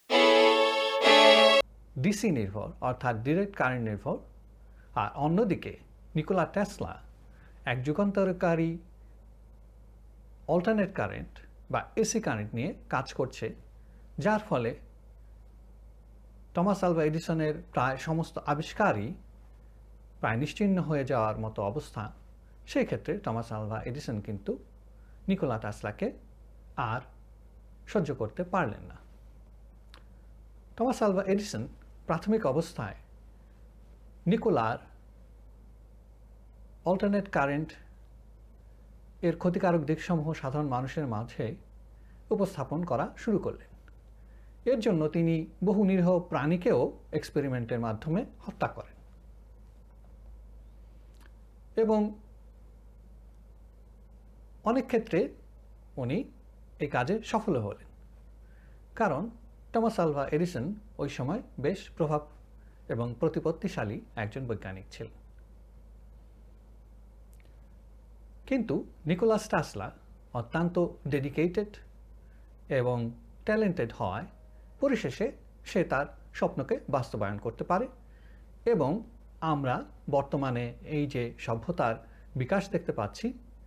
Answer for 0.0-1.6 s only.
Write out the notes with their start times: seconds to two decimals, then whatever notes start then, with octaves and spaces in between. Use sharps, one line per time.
0.11 B3 E4 G#4 A4 C#5
1.03 A3 D4 G#4 C#5 E5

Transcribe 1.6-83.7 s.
ডিসি নির্ভর, অর্থাৎ ডিরেক্ট কারেন্ট নির্ভর। আর অন্যদিকে নিকোলা টেসলা এক যুগান্তরকারী অল্টারনেট কারেন্ট বা এসি কারেন্ট নিয়ে কাজ করছে, যার ফলে টমাস আলভা এডিসনের প্রায় সমস্ত আবিষ্কারই প্রায় নিশ্চিহ্ন হয়ে যাওয়ার মতো অবস্থা সেই ক্ষেত্রে টমাস আলভা এডিসন কিন্তু নিকোলা টাসলাকে আর সহ্য করতে পারলেন না। টমাস আলভা এডিসন প্রাথমিক অবস্থায় নিকোলার অল্টারনেট কারেন্ট এর ক্ষতিকারক দিকসমূহ সাধারণ মানুষের মাঝে উপস্থাপন করা শুরু করলেন। এর জন্য তিনি বহু নিরীহ প্রাণীকেও এক্সপেরিমেন্টের মাধ্যমে হত্যা করেন। এবং অনেক ক্ষেত্রে উনি এই কাজে সফল হলেন। কারণ টমাস আলভা এডিসন ওই সময় বেশ প্রভাব এবং প্রতিপত্তিশালী একজন বৈজ্ঞানিক ছিলেন। কিন্তু নিকোলাস টাসলা অত্যন্ত ডেডিকেটেড এবং ট্যালেন্টেড হওয়ায় পরিশেষে সে তার স্বপ্নকে বাস্তবায়ন করতে পারে এবং আমরা বর্তমানে এই যে সভ্যতার বিকাশ দেখতে পাচ্ছি